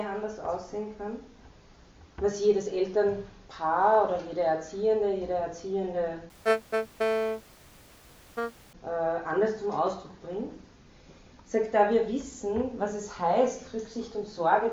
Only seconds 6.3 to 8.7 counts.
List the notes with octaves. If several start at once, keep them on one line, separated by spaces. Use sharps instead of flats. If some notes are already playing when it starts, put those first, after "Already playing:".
A3
A3
A3
A#3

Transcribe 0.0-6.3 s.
anders aussehen kann, was jedes Elternpaar oder jede Erziehende, jede Erziehende